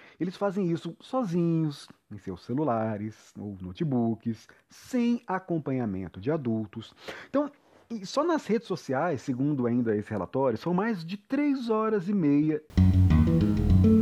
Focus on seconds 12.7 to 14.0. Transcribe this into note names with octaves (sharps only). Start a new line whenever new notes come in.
F#2
F#2
D#2
E3
G#2
D#1
F#2
A3